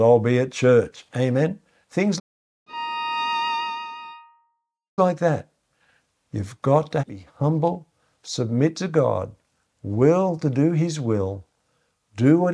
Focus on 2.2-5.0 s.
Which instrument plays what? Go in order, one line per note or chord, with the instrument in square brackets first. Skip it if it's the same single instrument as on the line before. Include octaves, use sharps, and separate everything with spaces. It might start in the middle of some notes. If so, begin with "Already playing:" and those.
[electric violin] A#5 D#6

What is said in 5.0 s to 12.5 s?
like that. You've got to be humble, submit to God, will to do His will, do what